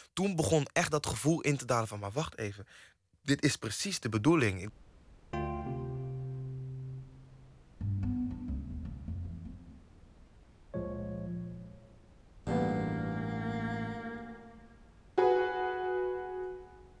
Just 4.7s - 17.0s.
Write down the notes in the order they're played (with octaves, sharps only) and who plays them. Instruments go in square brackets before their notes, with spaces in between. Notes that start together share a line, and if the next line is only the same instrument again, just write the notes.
[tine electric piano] D2 F4 G5
C3
[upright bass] G2
B3
D4
C#2
D#2
C#3
F2
E3
C4
[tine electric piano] C#2 A#2 F3 G#3 C#5
[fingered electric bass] A1 [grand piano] D2 B3 [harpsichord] G2 A#2 [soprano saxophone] A#3
[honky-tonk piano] F#4 G#4 B4